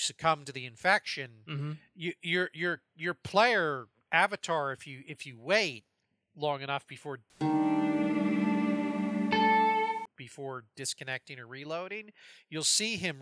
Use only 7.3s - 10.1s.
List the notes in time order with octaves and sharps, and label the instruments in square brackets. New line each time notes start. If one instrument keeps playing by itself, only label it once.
[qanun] D#3 [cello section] G3 A3 D4
[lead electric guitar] A4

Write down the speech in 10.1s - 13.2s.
before disconnecting or reloading, you'll see him